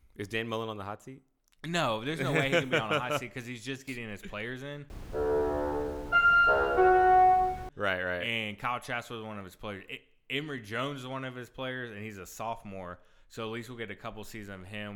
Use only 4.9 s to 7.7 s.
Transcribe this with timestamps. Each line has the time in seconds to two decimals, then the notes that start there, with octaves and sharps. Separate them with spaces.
5.13 D2
6.12 F6
6.47 C#2
6.77 F#4